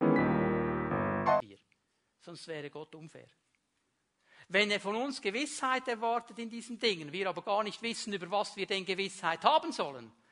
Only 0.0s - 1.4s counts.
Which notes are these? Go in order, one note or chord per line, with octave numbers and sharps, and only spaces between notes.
D#3 E3 G#3 B3 C#4 E4
D#2 A#2 D#3 G3 B6
G1
D#5 E5 F#5 A5 C6 C#6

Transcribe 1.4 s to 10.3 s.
wir. Sonst wäre Gott unfair. Wenn er von uns Gewissheit erwartet in diesen Dingen, wir aber gar nicht wissen, über was wir denn Gewissheit haben sollen,